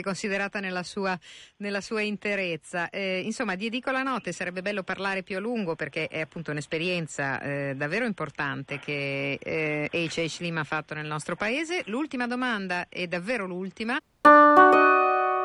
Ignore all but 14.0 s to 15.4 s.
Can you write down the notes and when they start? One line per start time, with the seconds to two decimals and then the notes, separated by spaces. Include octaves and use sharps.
14.25 D4
14.56 F#4
14.72 D#5